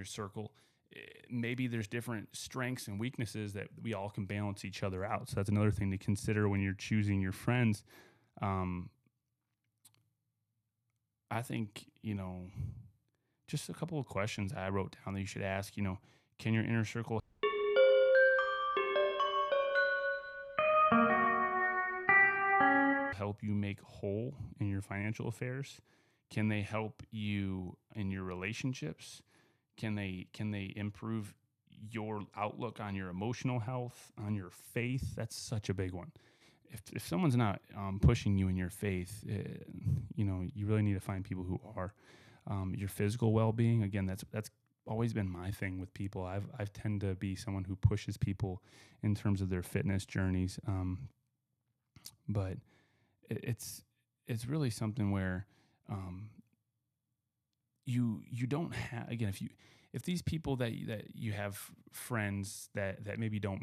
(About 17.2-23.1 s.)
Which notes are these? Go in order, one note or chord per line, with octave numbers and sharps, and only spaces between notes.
G#4
C5
G6
D6
G4
D5
C#6
C#5
F#6
D#5
A#3
F#4
G4
C#4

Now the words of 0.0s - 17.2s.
circle, eh, maybe there's different strengths and weaknesses that we all can balance each other out. So that's another thing to consider when you're choosing your friends. Um, I think you know, just a couple of questions I wrote down that you should ask. You know, can your inner circle